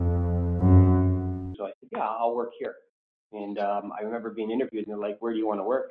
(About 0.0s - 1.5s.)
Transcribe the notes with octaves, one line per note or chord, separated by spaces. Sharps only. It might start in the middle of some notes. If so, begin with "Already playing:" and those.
Already playing: F2
F#2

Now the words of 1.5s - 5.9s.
So I said, yeah, I'll work here. And um, I remember being interviewed and they're like, where do you want to work?